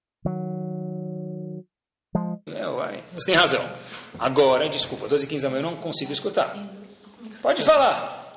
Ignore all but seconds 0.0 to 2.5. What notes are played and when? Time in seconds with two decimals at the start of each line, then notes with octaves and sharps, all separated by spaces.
0.25 D#3 F#3
2.15 F3 G#3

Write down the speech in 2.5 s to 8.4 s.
É, você tem razão. Agora, desculpa, 12 e 15 da manhã eu não consigo escutar. Pode falar.